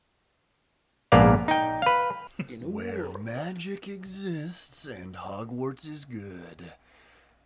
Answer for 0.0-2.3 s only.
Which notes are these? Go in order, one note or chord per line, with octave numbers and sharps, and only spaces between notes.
A#1 G#2 A#3 B3 D5 F5
D#4 G5
B4 F5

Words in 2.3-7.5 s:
In a where world. magic exists and Hogwarts is good,